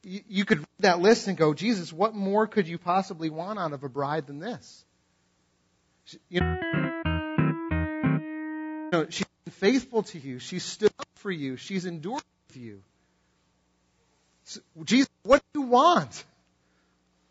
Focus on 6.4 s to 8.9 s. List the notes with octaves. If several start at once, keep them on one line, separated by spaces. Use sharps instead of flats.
E2 F#4
E4
D#3 F#3 A3 C4
E4
E2 D#4
D#3 F#3 A3 C4 E4
E2 D#4
D#3 F#3 A3 C4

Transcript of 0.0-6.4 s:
you could read that list and go, Jesus, what more could you possibly want out of a bride than this? You